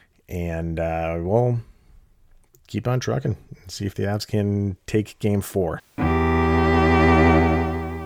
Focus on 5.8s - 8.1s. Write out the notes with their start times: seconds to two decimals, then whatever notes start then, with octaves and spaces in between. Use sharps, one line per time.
5.98 E2 G4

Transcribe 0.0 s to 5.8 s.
and uh, we'll keep on trucking and see if the Avs can take Game Four.